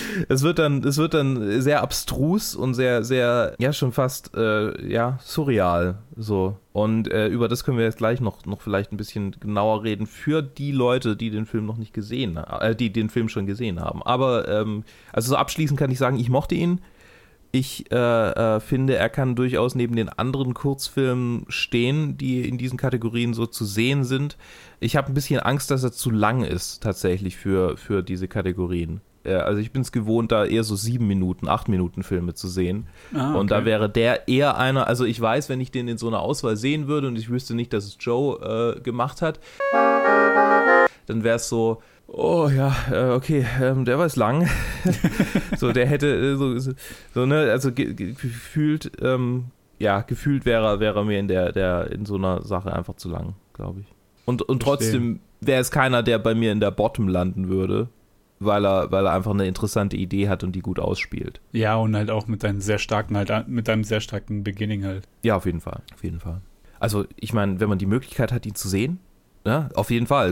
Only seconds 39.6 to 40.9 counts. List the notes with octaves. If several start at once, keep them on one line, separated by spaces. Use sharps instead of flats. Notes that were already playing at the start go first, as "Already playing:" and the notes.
Already playing: C#5
A#3 C#4 G4
G#3 C#4 G4 A#4
G#3 C#4 G4
G#4
A#4
C4 F4 G#4